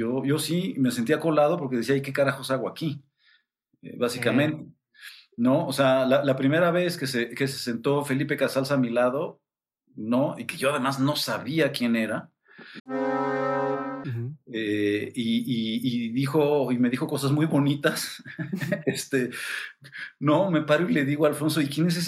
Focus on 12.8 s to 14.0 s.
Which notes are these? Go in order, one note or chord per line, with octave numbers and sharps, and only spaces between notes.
C#3 C4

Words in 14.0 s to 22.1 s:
Eh, y, dijo, y me dijo cosas muy bonitas. este, no, me paro y le digo a Alfonso, ¿y quién es ese?